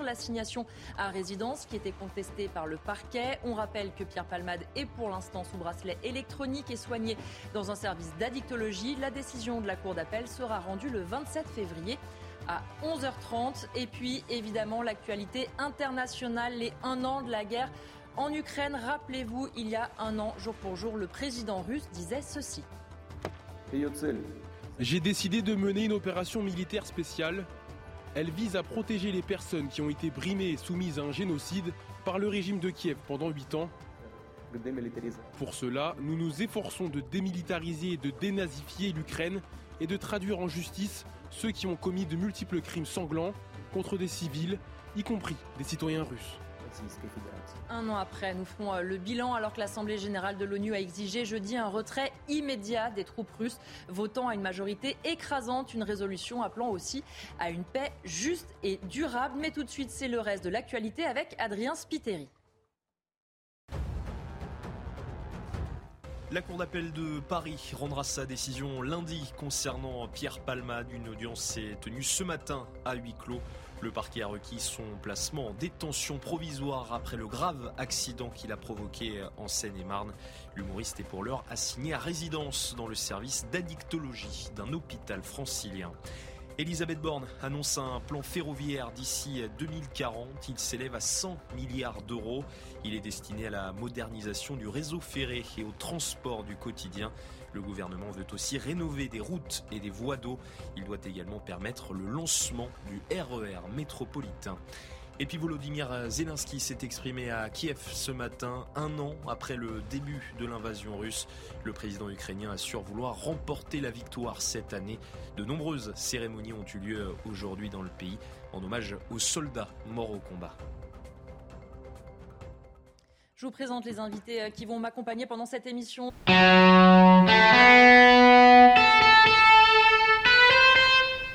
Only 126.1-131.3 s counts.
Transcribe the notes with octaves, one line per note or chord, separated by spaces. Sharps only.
F#3
A3
B3
A4
A4
A4
B4
C5
C5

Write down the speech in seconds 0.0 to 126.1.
l'assignation à résidence qui était contestée par le parquet. On rappelle que Pierre Palmade est pour l'instant sous bracelet électronique et soigné dans un service d'addictologie. La décision de la Cour d'appel sera rendue le 27 février à 11h30. Et puis évidemment l'actualité internationale, les un an de la guerre en Ukraine. Rappelez-vous, il y a un an, jour pour jour, le président russe disait ceci. J'ai décidé de mener une opération militaire spéciale. Elle vise à protéger les personnes qui ont été brimées et soumises à un génocide par le régime de Kiev pendant 8 ans. Pour cela, nous nous efforçons de démilitariser et de dénazifier l'Ukraine et de traduire en justice ceux qui ont commis de multiples crimes sanglants contre des civils, y compris des citoyens russes. Un an après, nous ferons euh, le bilan alors que l'Assemblée générale de l'ONU a exigé jeudi un retrait immédiat des troupes russes, votant à une majorité écrasante une résolution appelant aussi à une paix juste et durable. Mais tout de suite, c'est le reste de l'actualité avec Adrien Spiteri. La Cour d'appel de Paris rendra sa décision lundi concernant Pierre Palmade. Une audience s'est tenue ce matin à huis clos. Le parquet a requis son placement en détention provisoire après le grave accident qu'il a provoqué en Seine-et-Marne. L'humoriste est pour l'heure assigné à résidence dans le service d'addictologie d'un hôpital francilien. Elisabeth Borne annonce un plan ferroviaire d'ici 2040. Il s'élève à 100 milliards d'euros. Il est destiné à la modernisation du réseau ferré et au transport du quotidien. Le gouvernement veut aussi rénover des routes et des voies d'eau. Il doit également permettre le lancement du RER e métropolitain. Et puis Volodymyr Zelensky s'est exprimé à Kiev ce matin, un an après le début de l'invasion russe. Le président ukrainien assure vouloir remporter la victoire cette année. De nombreuses cérémonies ont eu lieu aujourd'hui dans le pays en hommage aux soldats morts au combat. Je vous présente les invités euh, qui vont m'accompagner pendant cette émission.